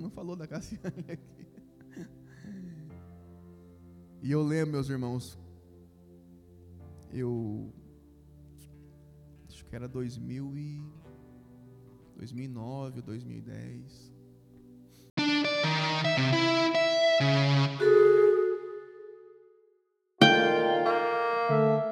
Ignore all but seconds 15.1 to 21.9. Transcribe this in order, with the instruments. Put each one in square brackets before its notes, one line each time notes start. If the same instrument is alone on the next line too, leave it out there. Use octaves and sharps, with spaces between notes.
[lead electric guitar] D4
D5
D#3
E5
C3
E4
E5
C#3
[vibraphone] F#4 A4 [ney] G#4
[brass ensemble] A#2 D#3 F4 [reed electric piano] A4 F5 [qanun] G5
[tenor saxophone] A#3
[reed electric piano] D3 [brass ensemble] A3 E5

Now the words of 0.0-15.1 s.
não falou da Cassiane aqui. E eu lembro, meus irmãos, eu acho que era 2000 e 2009 ou 2010.